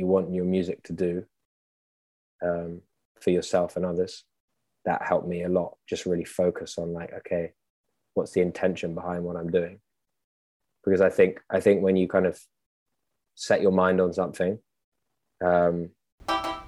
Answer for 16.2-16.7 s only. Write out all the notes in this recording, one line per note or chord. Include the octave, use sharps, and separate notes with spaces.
E4 G4
E4 G4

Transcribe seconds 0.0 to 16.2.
you want your music to do um, for yourself and others that helped me a lot just really focus on like okay what's the intention behind what i'm doing because i think i think when you kind of set your mind on something um,